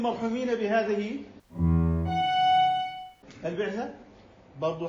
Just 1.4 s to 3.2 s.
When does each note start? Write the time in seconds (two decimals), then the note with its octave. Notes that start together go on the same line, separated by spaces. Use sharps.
1.56 E2
2.11 F#5